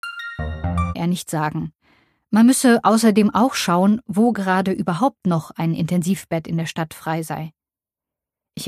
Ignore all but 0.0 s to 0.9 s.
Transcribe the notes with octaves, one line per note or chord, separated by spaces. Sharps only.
F6
A#6
D#2
F2
D6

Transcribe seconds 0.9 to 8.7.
er nicht sagen. Man müsse außerdem auch schauen, wo gerade überhaupt noch ein Intensivbett in der Stadt frei sei. Ich